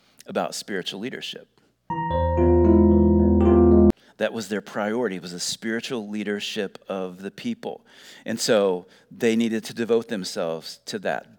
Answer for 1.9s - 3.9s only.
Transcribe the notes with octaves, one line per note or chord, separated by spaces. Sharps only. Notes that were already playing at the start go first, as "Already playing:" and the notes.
Already playing: E3 A#5
E2 C5
E2 F4
G#3 E4
E3
E2
G4
E2 F4
G#3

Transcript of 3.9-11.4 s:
That was their priority, was the spiritual leadership of the people. And so they needed to devote themselves to that.